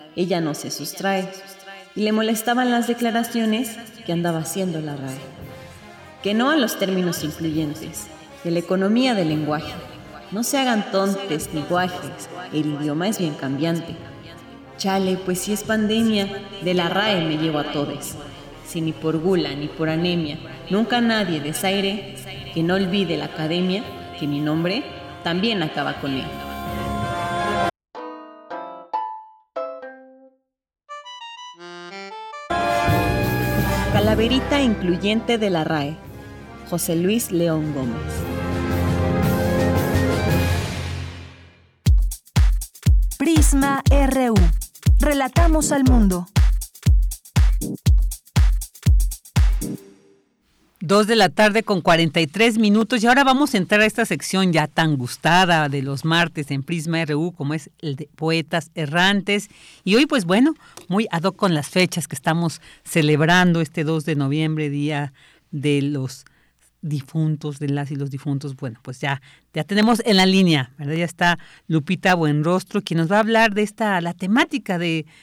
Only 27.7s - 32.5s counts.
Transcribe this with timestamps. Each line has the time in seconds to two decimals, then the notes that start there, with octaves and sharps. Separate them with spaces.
27.95 A3 B3 D#4
28.50 F3 G3 C#4 E4
28.93 A5 B5
29.56 C#4 C5 E5
29.82 C4
30.90 D5
31.06 B5
31.21 A#5
31.37 B5
31.56 F3
31.91 G3
32.11 A4
32.33 D5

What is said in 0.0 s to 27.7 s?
ella no se sustrae, y le molestaban las declaraciones que andaba haciendo la RAE. Que no a los términos incluyentes, de la economía del lenguaje. No se hagan tontes ni el idioma es bien cambiante. Chale, pues si es pandemia, de la RAE me llevo a todos. Si ni por gula ni por anemia, nunca nadie desaire, que no olvide la academia, que mi nombre también acaba con él.